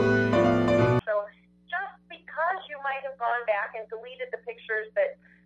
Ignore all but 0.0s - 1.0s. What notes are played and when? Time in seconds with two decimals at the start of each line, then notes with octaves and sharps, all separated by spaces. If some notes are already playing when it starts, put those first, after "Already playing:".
Already playing: A2 G3 B3 B4
0.33 A2 F3 B3 D5
0.44 F5
0.68 D5
0.78 B2 B3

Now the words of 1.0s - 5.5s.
So just because you might have gone back and deleted the pictures that